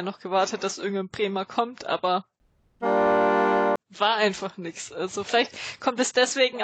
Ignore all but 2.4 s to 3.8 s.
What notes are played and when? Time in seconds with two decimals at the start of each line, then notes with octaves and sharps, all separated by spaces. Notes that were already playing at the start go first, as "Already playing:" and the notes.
2.81 G3 A#3 D4 F4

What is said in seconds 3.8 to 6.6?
war einfach nichts. Also vielleicht kommt es deswegen